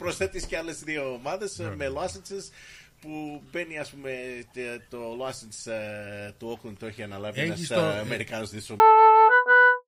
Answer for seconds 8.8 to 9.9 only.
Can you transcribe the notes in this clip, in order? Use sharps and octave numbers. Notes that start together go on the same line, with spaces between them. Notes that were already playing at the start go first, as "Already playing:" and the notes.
Already playing: A4
B4
B4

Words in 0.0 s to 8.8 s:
προσθέτεις και άλλες δύο ομάδες ε, Ναι, με licenses που μπαίνει ας πούμε τε- το license ε, του Auckland το έχει αναλάβει Έχεις ένας το- ε, Αμερικάνος δισο-